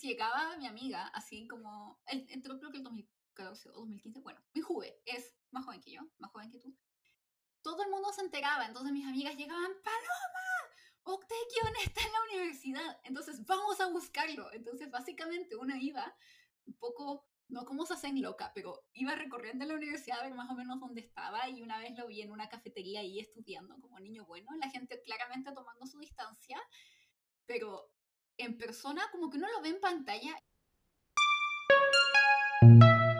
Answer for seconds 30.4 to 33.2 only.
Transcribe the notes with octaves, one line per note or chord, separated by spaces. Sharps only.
D6
C#5
F6
G#5
A#2
E5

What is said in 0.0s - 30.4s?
llegaba mi amiga, así como, él entró creo que el 2014 o 2015, bueno, mi juve es más joven que yo, más joven que tú. Todo el mundo se enteraba, entonces mis amigas llegaban, Paloma, Octequion está en la universidad, entonces vamos a buscarlo. Entonces básicamente uno iba un poco, no como se hacen loca, pero iba recorriendo la universidad a ver más o menos dónde estaba y una vez lo vi en una cafetería ahí estudiando como niño bueno, la gente claramente tomando su distancia, pero en persona como que uno lo ve en pantalla